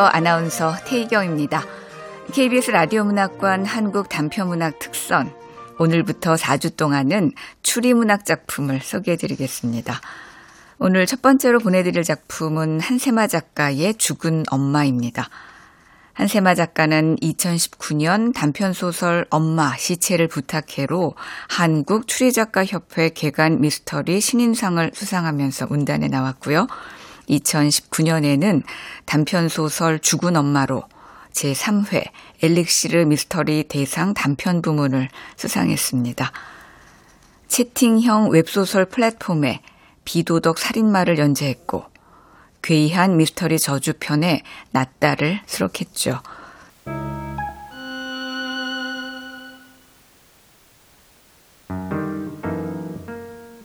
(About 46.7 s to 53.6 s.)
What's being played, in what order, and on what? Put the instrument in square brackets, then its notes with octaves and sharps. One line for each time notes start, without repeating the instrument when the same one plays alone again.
[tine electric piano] C#2 [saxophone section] D#4 E4
[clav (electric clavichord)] G#5
[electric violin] C4 F#6
[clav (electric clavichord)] F#2
D3 D#3 G3
F#2 E3 A#3 D#4 A4
A#3